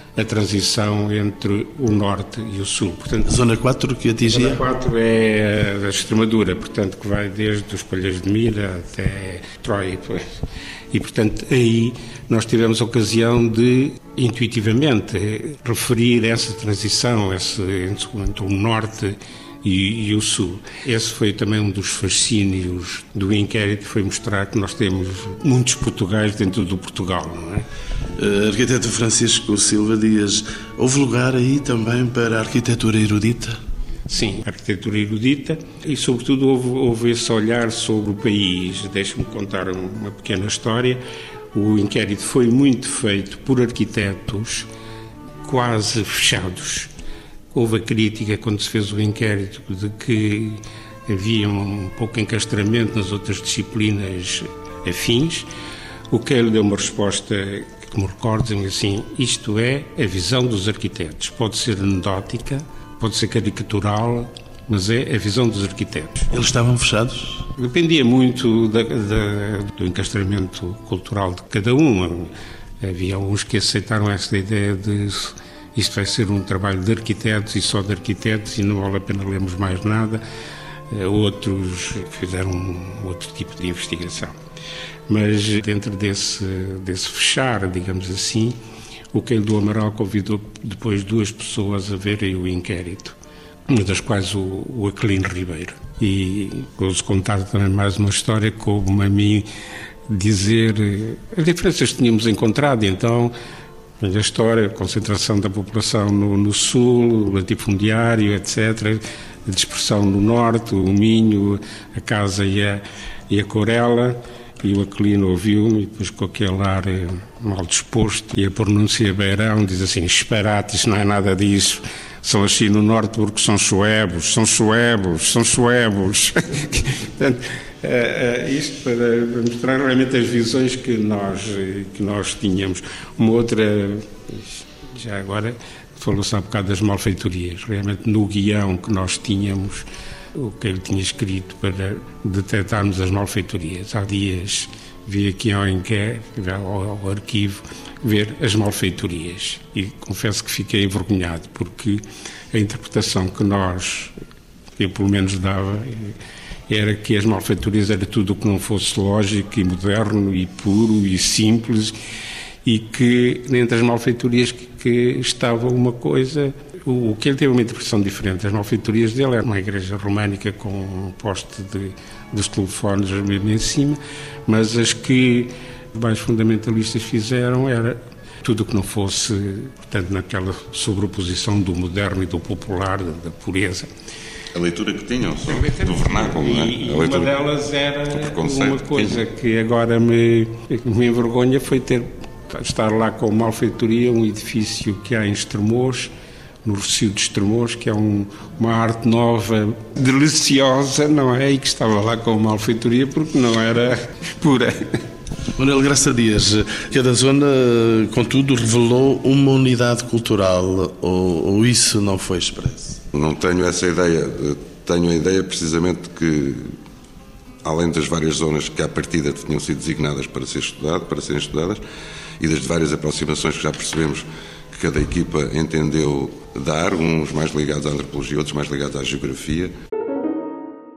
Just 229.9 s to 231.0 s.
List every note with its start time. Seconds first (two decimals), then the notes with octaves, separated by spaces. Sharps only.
229.92 A4
230.00 A#4
230.08 C#4
230.16 B3
230.24 D#4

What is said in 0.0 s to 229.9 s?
a transição entre o norte e o sul. Portanto, zona 4 que atingia? Zona 4 é a Extremadura, portanto, que vai desde os Palheiros de Mira até Troia. E, portanto, aí nós tivemos a ocasião de, intuitivamente, referir essa transição esse, entre o norte e, e, o Sul. Esse foi também um dos fascínios do inquérito, foi mostrar que nós temos muitos Portugais dentro do Portugal, não é? Uh, arquiteto Francisco Silva Dias, houve lugar aí também para a arquitetura erudita? Sim, arquitetura erudita e, sobretudo, houve, houve esse olhar sobre o país. Deixe-me contar uma pequena história. O inquérito foi muito feito por arquitetos quase fechados Houve a crítica quando se fez o inquérito de que havia um pouco encastramento nas outras disciplinas afins. O ele deu uma resposta que me recordo, assim, isto é a visão dos arquitetos. Pode ser anedótica, pode ser caricatural, mas é a visão dos arquitetos. Eles estavam fechados? Dependia muito da, da, do encastramento cultural de cada um. Havia uns que aceitaram essa ideia de isto vai ser um trabalho de arquitetos e só de arquitetos e não vale a pena lermos mais nada. Eh, outros fizeram um outro tipo de investigação. Mas dentro desse, desse fechar, digamos assim, o Queiro do Amaral convidou depois duas pessoas a verem o inquérito, uma das quais o, o Aquilino Ribeiro. E vou-vos contar também mais uma história como a mim dizer eh, as diferenças que tínhamos encontrado, então a história, a concentração da população no, no sul, o latifundiário, etc., a dispersão no norte, o Minho, a Casa e a, e a Corela, e o Aquilino ouviu-me e depois com aquele ar eh, mal disposto e a pronúncia beirão diz assim, disparate, isso não é nada disso são assim no norte porque são suebos, são suebos, são suebos. Portanto, uh, uh, isto para mostrar realmente as visões que nós, que nós tínhamos. Uma outra, já agora, falou-se há bocado das malfeitorias. Realmente, no guião que nós tínhamos, o que ele tinha escrito para detectarmos as malfeitorias. Há dias vi aqui ao inquérito, ao, ao arquivo, ver as malfeitorias. E confesso que fiquei envergonhado, porque a interpretação que nós, eu pelo menos dava, era que as malfeitorias era tudo o que não fosse lógico e moderno e puro e simples e que entre as malfeitorias que, que estava uma coisa o, que ele teve uma interpretação diferente as malfeitorias dele era uma igreja românica com um poste de, dos telefones mesmo em cima mas as que mais fundamentalistas fizeram era tudo o que não fosse, portanto, naquela sobreposição do moderno e do popular, da pureza. A leitura que tinham do vernáculo, não é? E uma delas era uma coisa que agora me, me envergonha foi ter estar lá com malfeitoria um edifício que há em Estremoz, no Recio de Estremoz, que é um, uma arte nova, deliciosa, não é? E que estava lá com uma alfeitoria porque não era pura. Manuel Graça Dias, cada zona, contudo, revelou uma unidade cultural, ou, ou isso não foi expresso? Não tenho essa ideia. Tenho a ideia precisamente que, além das várias zonas que à partida tinham sido designadas para, ser estudado, para serem estudadas, e das várias aproximações que já percebemos que cada equipa entendeu dar, uns mais ligados à antropologia, outros mais ligados à geografia.